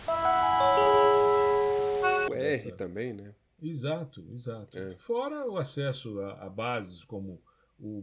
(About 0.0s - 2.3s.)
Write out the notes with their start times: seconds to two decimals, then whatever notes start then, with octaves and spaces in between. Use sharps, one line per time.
0.08 E4 E5
0.25 F#5
0.43 G#5
0.60 C#5
0.77 G#4
2.03 F#4